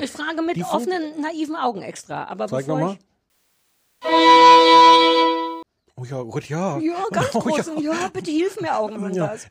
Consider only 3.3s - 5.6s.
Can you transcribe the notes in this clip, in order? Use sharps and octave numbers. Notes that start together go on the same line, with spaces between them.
E4 B4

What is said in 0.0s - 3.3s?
Ich frage mit Die offenen, naiven Augen extra. Aber Zeig bevor ich